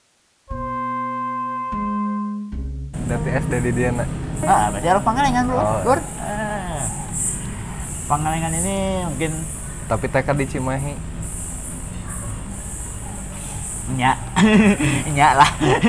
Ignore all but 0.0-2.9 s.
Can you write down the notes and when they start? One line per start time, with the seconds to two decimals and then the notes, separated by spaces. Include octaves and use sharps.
0.50 B2 C5
1.72 G#3
2.52 C2 C#3